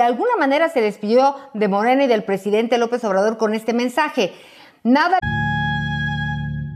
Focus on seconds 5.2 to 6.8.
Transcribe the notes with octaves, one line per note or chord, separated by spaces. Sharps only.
D2 A2 F3 G#5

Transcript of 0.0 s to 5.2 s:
alguna manera se despidió de Morena y del presidente López Obrador con este mensaje. Nada